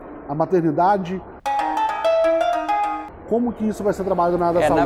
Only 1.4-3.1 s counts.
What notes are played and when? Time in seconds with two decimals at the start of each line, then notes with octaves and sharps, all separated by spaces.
1.46 C#4
1.59 D#3
1.77 A4
1.89 G#3
2.04 E5
2.24 E4
2.41 F5
2.53 D#4
2.69 G#4
2.83 D#3